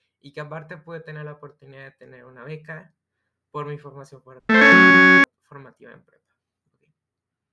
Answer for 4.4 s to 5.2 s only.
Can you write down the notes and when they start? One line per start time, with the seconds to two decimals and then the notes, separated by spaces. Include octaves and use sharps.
4.49 A3
4.54 C5
4.61 C#4 C#5
4.72 F#3
4.94 F#3